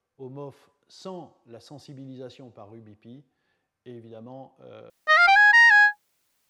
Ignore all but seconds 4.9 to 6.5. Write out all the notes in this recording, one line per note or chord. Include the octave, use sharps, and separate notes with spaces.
D#5
F5
G5
G#5
A#5
G#5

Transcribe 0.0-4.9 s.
au MOF sans la sensibilisation par UBP, et évidemment